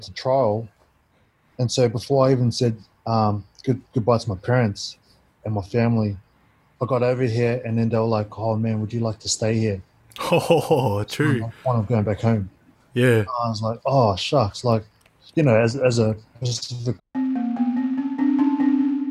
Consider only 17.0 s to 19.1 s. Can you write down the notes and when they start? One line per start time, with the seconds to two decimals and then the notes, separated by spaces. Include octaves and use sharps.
17.15 C4
17.36 A#3
17.56 B3
17.77 C4
17.98 C#4
18.18 C4 D4
18.39 C#4 D#4
18.60 C4 D4
18.80 C#4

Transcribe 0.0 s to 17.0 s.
to trial, and so before I even said um, good goodbye to my parents and my family, I got over here, and then they were like, "Oh man, would you like to stay here?" Oh, true. When I'm going back home, Yeah. I was like, "Oh shucks!" Like, you know, as as a Pacific